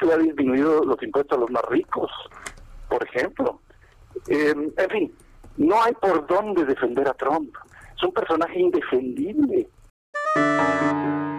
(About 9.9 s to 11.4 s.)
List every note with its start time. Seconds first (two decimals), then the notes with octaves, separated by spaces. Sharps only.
10.15 D5
10.25 D#5
10.35 D3 D5 E5
10.59 F#2
10.81 D3
11.04 D3